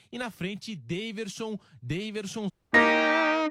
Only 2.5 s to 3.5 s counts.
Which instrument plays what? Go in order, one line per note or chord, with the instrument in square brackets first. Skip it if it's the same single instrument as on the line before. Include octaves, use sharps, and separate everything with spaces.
[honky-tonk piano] A#3 [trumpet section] C#4 G4 [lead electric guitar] D#4 [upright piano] A#6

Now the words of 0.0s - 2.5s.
e na frente, Daverson. Daverson